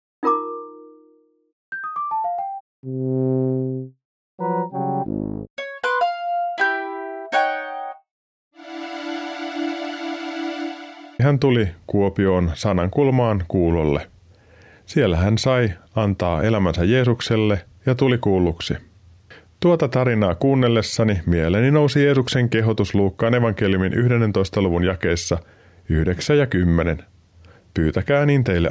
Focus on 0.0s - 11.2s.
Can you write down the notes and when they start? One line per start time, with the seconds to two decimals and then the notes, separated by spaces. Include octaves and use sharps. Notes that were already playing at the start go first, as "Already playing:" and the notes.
0.23 D#4 F4 A#4 A#5 D6
1.72 G6
1.84 D#6
1.96 D6
2.11 A5
2.24 F5
2.38 G5
2.85 C3
4.39 F3 F#3 B4 C5 A#5
4.73 C#3 F#3 G3 G5
5.05 G#1
5.58 C#5
5.83 B4 C6 D6 F#6
6.01 F5
6.58 E4 G4 G6
7.32 D#4 C#5 F#5 G5
8.51 D4 E4 F5 F#5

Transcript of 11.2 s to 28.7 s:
hän tuli Kuopioon sanankulmaan kuulolle. Siellä hän sai antaa elämänsä Jeesukselle ja tuli kuulluksi. Tuota tarinaa kuunnellessani mieleeni nousi Jeesuksen kehotus Luukkaan evankeliumin 11. luvun jakeessa 9 ja 10. Pyytäkää niin teille